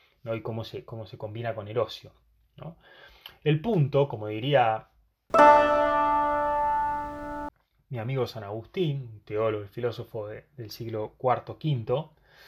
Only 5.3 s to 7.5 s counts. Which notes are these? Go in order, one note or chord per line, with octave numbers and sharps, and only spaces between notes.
D4 E5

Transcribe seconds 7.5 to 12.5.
mi amigo San Agustín, teólogo y filósofo del siglo IV, V,